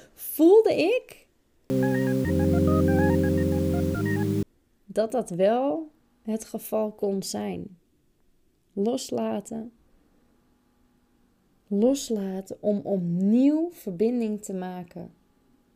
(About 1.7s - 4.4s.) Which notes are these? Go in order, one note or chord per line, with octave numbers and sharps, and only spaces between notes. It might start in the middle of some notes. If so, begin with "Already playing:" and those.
Already playing: C3 G3 C4
G#5
A#5
G#5
F2 D#3 G3 C4 A#5
G#5
F5
D#5
G5
G#5
A#5
G#5
A#5
G#5
F5
G#2 D#3 G3 F5
A#5
G#5